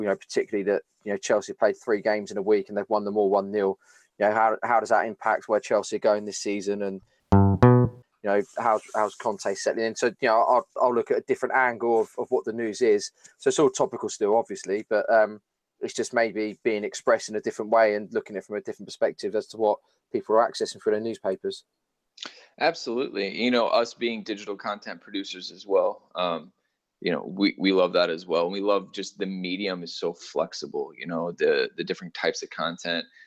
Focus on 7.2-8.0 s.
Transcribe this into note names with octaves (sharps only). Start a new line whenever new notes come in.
G2
B2